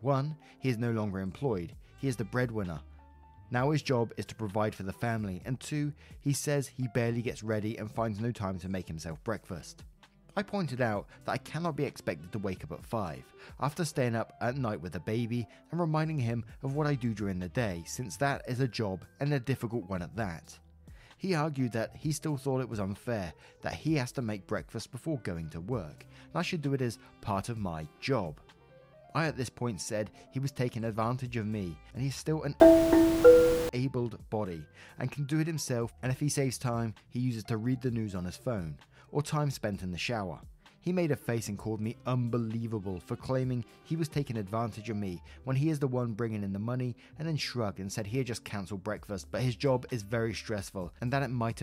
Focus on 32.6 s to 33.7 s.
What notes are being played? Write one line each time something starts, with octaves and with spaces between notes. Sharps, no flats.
E4 E5
E4
B4